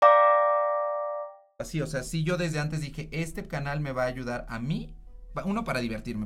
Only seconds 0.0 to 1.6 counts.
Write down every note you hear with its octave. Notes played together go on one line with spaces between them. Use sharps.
D5 F5 G5 A#5 D6 A#6